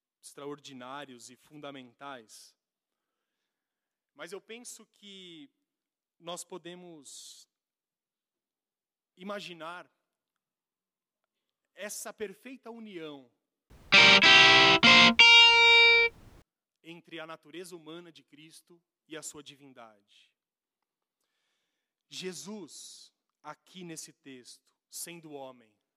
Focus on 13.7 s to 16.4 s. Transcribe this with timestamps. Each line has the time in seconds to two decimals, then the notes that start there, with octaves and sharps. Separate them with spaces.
13.94 G3 A#4
14.23 E4 G4
14.84 A#3 C5
15.20 A#4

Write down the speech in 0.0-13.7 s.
extraordinários e fundamentais mas eu penso que nós podemos imaginar essa perfeita união